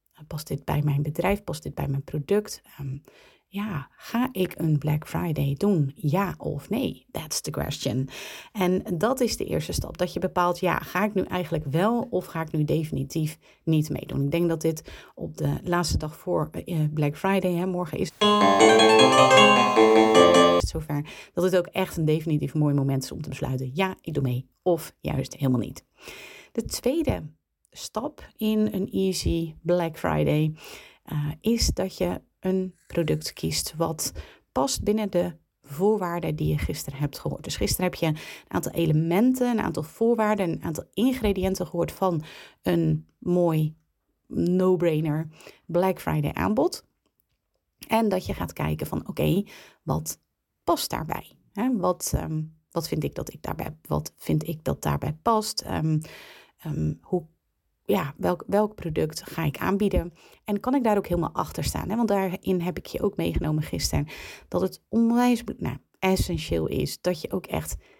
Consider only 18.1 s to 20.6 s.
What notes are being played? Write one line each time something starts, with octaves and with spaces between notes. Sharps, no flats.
G#3
G2
A2 F#5
G5
A2 G#5
A5
C3 G#5
D5
C3 D#5
C5
G#3 C#5
B2
A2
A2
F2 D5
F2 D5